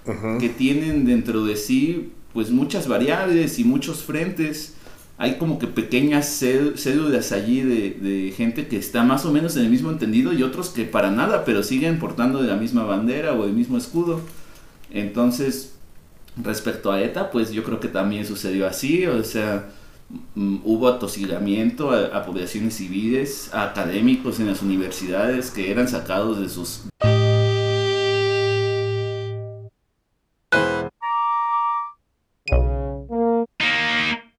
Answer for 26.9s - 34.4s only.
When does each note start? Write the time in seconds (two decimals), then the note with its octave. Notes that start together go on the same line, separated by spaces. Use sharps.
27.02 A2 G4 D#5
30.53 E1 E3 C5 F#6 D#7
31.03 A#5 D6
32.48 B1 C#3 D#7
33.11 A#3
33.61 A#3 D#4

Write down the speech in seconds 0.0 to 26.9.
que tienen dentro de sí pues muchas variables y muchos frentes. Hay como que pequeñas células allí de, de, gente que está más o menos en el mismo entendido y otros que para nada, pero siguen portando de la misma bandera o el mismo escudo. Entonces, respecto a ETA, pues yo creo que también sucedió así, o sea, hubo atosigamiento a, poblaciones civiles, a académicos en las universidades que eran sacados de sus,